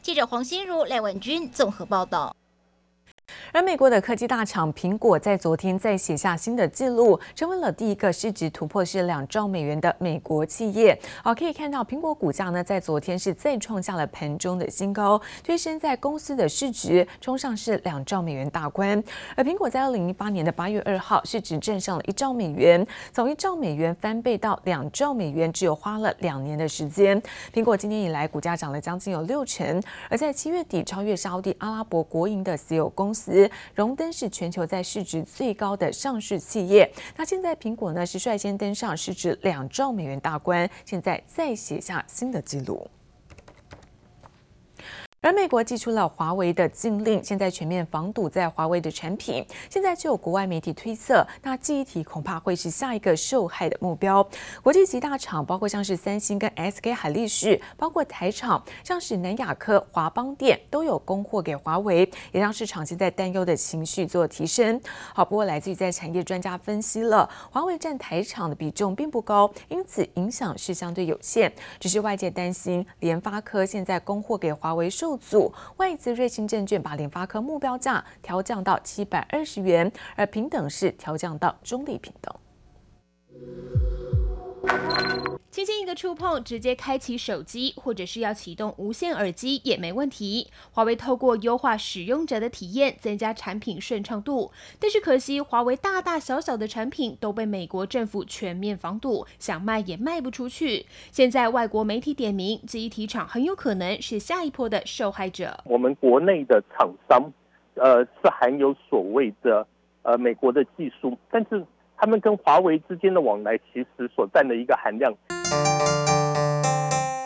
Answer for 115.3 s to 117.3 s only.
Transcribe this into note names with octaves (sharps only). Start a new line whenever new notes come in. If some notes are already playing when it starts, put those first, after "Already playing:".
Already playing: F4
F5
D3
G5
D3
F5
D3 G5
D3
C4
C4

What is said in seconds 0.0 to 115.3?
记者黄心如、赖婉君综合报道。而美国的科技大厂苹果在昨天再写下新的纪录，成为了第一个市值突破是两兆美元的美国企业。好，可以看到苹果股价呢，在昨天是再创下了盘中的新高，推升在公司的市值冲上是两兆美元大关。而苹果在二零一八年的八月二号，市值站上了一兆美元，从一兆美元翻倍到两兆美元，只有花了两年的时间。苹果今年以来股价涨了将近有六成，而在七月底超越沙地阿拉伯国营的私有公司。荣登是全球在市值最高的上市企业。那现在苹果呢是率先登上市值两兆美元大关，现在再写下新的记录。而美国祭出了华为的禁令，现在全面防堵在华为的产品。现在就有国外媒体推测，那记忆体恐怕会是下一个受害的目标。国际级大厂包括像是三星跟 SK 海力士，包括台厂，像是南亚科、华邦电都有供货给华为，也让市场现在担忧的情绪做提升。好，不过来自于在产业专家分析了，华为占台厂的比重并不高，因此影响是相对有限。只是外界担心联发科现在供货给华为受。组外资瑞信证券把联发科目标价调降到七百二十元，而平等式调降到中立平等。轻轻一个触碰，直接开启手机，或者是要启动无线耳机也没问题。华为透过优化使用者的体验，增加产品顺畅度。但是可惜，华为大大小小的产品都被美国政府全面防堵，想卖也卖不出去。现在外国媒体点名，记忆体厂很有可能是下一波的受害者。我们国内的厂商，呃，是含有所谓的呃美国的技术，但是他们跟华为之间的往来，其实所占的一个含量。